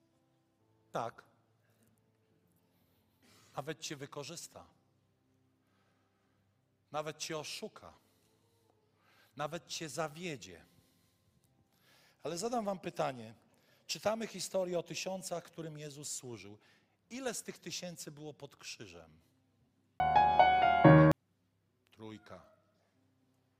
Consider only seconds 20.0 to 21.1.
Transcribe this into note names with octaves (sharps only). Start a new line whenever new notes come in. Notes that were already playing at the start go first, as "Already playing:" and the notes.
Already playing: D#2 F5 F#5
G#5
F#5
F5
D#2 D#3 C#5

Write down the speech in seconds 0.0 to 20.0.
Tak. Nawet cię wykorzysta. Nawet cię oszuka. Nawet cię zawiedzie. Ale zadam wam pytanie. Czytamy historię o tysiącach, którym Jezus służył. Ile z tych tysięcy było pod krzyżem?